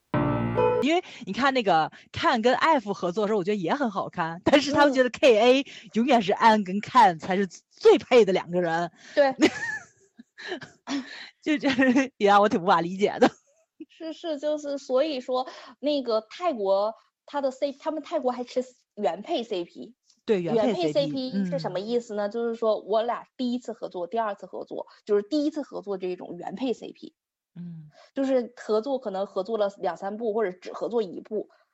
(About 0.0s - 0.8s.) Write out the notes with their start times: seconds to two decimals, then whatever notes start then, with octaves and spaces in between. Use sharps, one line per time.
0.14 A#1
0.55 A4 B4